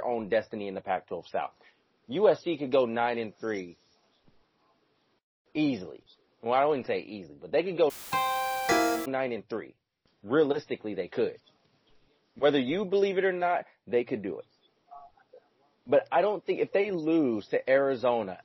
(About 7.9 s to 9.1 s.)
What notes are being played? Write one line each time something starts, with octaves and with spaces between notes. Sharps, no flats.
C5 G5
A#3 E4 G#5 B6